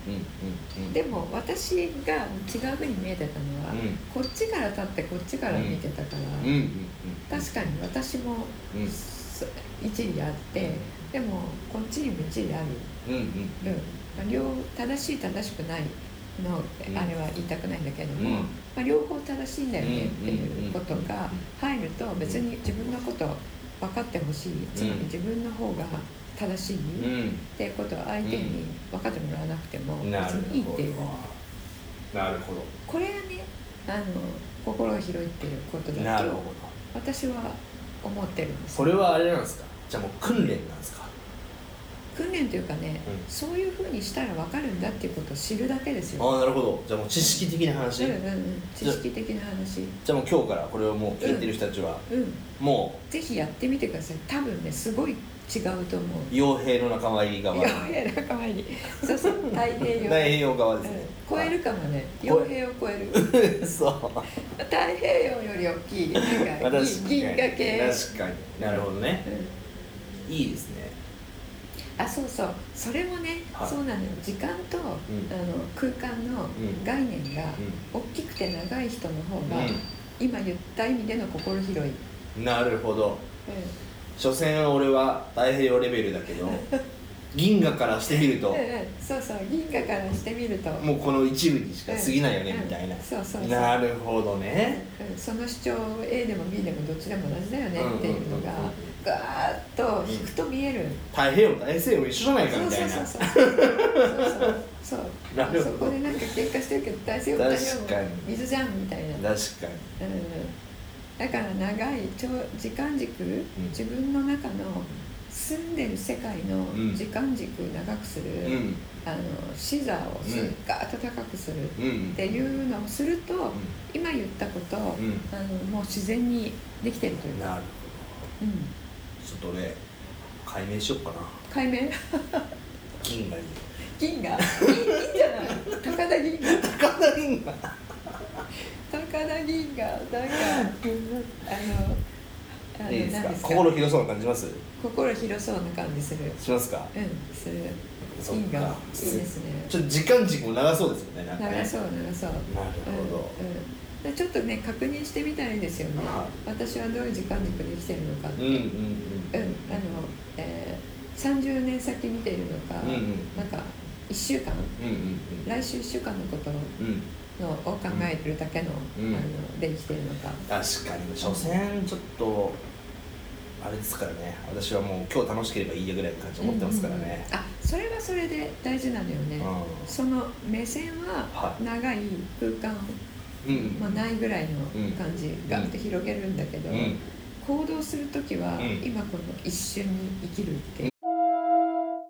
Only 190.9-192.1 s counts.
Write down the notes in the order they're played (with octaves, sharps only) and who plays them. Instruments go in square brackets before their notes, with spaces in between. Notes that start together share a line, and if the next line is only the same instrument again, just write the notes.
[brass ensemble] E4 F5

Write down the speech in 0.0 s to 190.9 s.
でも私が違うふうに見えてたのは、うん、こっちから立ってこっちから見てたから、確かに私も、一理あってでもこっちにも一理ある、うんうん、両正しい正しくないのあれは言いたくないんだけども、まあ、両方正しいんだよねっていうことが入ると別に自分のこと分かってほしい。つまり自分の方が正しい、っていうことは相手に分かってもらわなくても別にいいっていう。なるほど。これはねあの心が広いっていうことだと私は思ってるんです。これはあれなんですか？じゃあもう訓練なんですか？訓練というかね、うん、そういうふうにしたら分かるんだっていうことを知るだけですよ。ああなるほど。じゃあもう知識的な話、うんうんうん。知識的な話。じゃあもう今日からこれをもう聞いてる人たちは、うん、うん、もうぜひやってみてください。多分ねすごい違うと思う。傭兵の仲間入り側。傭兵の仲間入り。そうそう太平洋。太平洋側ですね、超えるかもね。傭兵を超える。そう。太平洋より大きい。なんか 銀河系。確かに。なるほどね、うん、いいですねあそうそう。それもね、はい、そうなのよ。時間と、うん、あの空間の概念が大きくて長い人の方が、うん、今言った意味での心広い。なるほど、うん、所詮俺は太平洋レベルだけど銀河からしてみると、うんうん、そうそう。銀河からしてみると。もうこの一部にしか過ぎないよね、みたいな、そうそうなるほどね、その主張 A でも B でもどっちでも同じだよねっていうのが、ガーッと引くと見える、太平洋大西洋一緒じゃないかみたいな。そうそうそうそう。そうそうそこでなんか喧嘩してるけど大西洋大西洋水じゃんみたいな。確かに、うん。だから長い長時間軸、自分の中の住んでる世界の時間軸長くする、うん、あの視座をす、うん、ガーッと高くするっていうのをすると、うん、今言ったこと、あのもう自然にできてるというか。なる。ほど、うん、ちょっと俺解明しよっかな。解明？銀河に。銀河？いいいいんじゃない。高田銀河。高田銀河。高田銀河。なんかあのいいですか？心広そうな感じます？心広そうな感じする。しますか？うんする。銀がいいですね。ちょっと時間軸も長そうですよねね。長そう長そう。なるほど、うんうん、ちょっとね確認してみたらいいですよね、はい、私はどういう時間軸で生きてるのかって。うんうんうん、うん、あの、えー、30年先見ているのか、うんうん、なんか 1週間、うんうんうん、来週1週間のことを、うん。のを考えてるだけの,、あので生きてるのか。確かに所詮ちょっとあれですからね。私はもう今日楽しければいいやぐらいの感じ思ってますからね、うんうん、あそれはそれで大事なのよね、うん、その目線は長い空間、はい、まあ、ないぐらいの感じ、ガンって広げるんだけど、行動する時は、今この一瞬に生きるっていう。